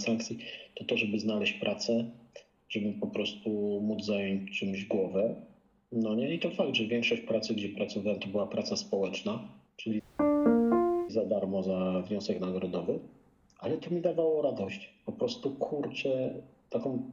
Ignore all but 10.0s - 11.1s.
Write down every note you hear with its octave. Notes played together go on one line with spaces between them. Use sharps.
D4
A#3
F4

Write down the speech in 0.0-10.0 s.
sankcji, to to, żeby znaleźć pracę, żeby po prostu móc zająć czymś głowę. No nie, i to fakt, że większość pracy, gdzie pracowałem, to była praca społeczna, czyli